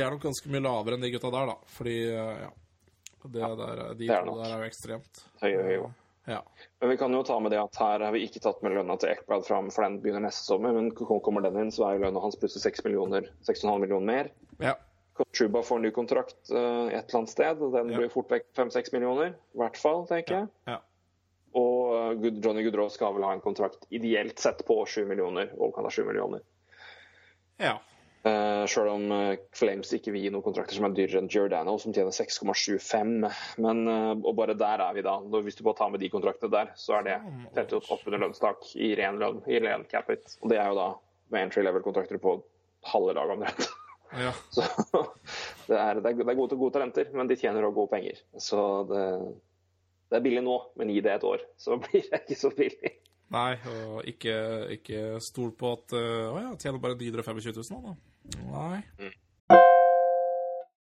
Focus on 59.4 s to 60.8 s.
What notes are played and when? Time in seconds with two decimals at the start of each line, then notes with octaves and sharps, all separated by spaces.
59.50 C5 F5 F#5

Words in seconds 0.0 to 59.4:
er nok ganske mye lavere enn de gutta der, da. Fordi, eh, ja det der, De det er to nok. der er jo ekstremt. Høy, høy, høy. Ja. Men vi kan jo ta med det at her har vi ikke tatt med lønna til Ekblad fram, for den begynner neste sommer. Men kommer den inn, så er jo lønna hans plutselig 6 millioner, 6,5 millioner mer. ja. Chuba får ny kontrakt eh, et eller annet sted, og den Ja. blir fort vekk 5-6 millioner. I hvert fall, tenker jeg. ja. Og eh, Johnny Gudrow skal vel ha en kontrakt ideelt sett på 7 millioner. overkant av 7 millioner. ja. Uh, Sjøl om eh, Flames ikke vil gi noen kontrakter som er dyrere enn Giordano, som tjener 6,75. Men uh, og bare der er vi da. Hvis du bare tar med de kontraktene der, så er det tett oppunder lønnstak i ren lønn, i ren capit. Og det er jo da med entry level-kontrakter på halve laget omtrent. Ja. Så det er, det er, det gode, gode talenter, men de tjener også gode penger. Så det, det er billig nå, men gi det et år, så blir det ikke så billig. Nei, og ikke, ikke stol på at uh, Å ja, tjener bare 925 000 nå, da. Nei.